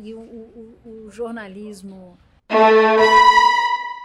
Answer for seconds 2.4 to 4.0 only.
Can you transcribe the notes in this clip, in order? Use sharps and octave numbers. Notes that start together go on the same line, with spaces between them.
A3
B5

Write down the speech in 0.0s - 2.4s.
E o, o, o, jornalismo,